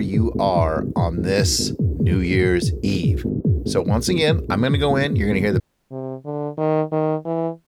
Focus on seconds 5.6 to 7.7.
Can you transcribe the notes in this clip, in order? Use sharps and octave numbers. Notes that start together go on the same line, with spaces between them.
C3
D3
D#3
D#3
E3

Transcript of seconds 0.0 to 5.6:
you are on this New Year's Eve. So once again, I'm going to go in. You're going to hear the